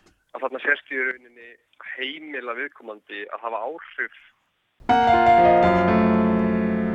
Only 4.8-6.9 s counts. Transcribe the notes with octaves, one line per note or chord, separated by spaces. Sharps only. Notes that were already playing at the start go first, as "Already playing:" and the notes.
A#3 F#5
F5
F4
F5
F3
D#5
F#2 F5
A3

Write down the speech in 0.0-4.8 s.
að þarna sérst í rauninni heimila viðkomandi að hafa áhrif